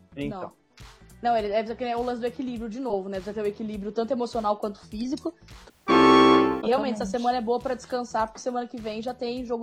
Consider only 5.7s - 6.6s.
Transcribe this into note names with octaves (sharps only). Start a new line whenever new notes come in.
C2 C#4 F4 G4 A4 C#6